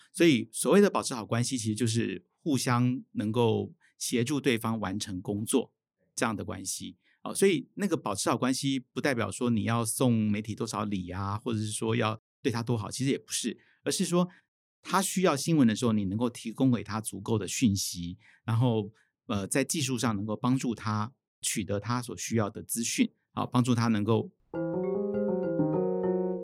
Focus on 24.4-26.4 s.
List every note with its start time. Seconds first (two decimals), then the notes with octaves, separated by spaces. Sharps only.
24.54 E3 C5
24.73 F#3
24.84 G4
24.95 G#3
25.14 G#3 C5
25.28 F#3
25.43 E3 C5
25.59 D#3
25.73 F#3 A#4
26.03 F#3 F4